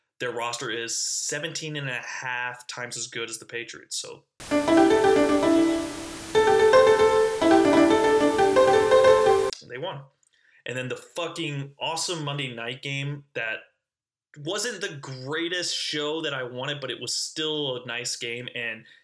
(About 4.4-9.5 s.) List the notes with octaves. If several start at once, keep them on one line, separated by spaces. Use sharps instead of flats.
D4
E4
G4
A4
G4
D4
D4
E4
A4
G4
A4
C5
A4
A4
E4
G4
D4
E4
D4
A4
A4
D4
G4
C5
G4
A4
C5
C5
A4
G4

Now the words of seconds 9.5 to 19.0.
they won. And then the fucking awesome Monday night game that wasn't the greatest show that I wanted, but it was still a nice game and